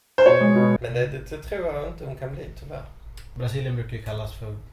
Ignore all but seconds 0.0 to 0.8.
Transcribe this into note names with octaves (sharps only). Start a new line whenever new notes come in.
C5
B2 C#5
G#3
B2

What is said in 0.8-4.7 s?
Men det, det, det tror jag inte hon kan bli tyvärr. Brasilien brukar ju kallas för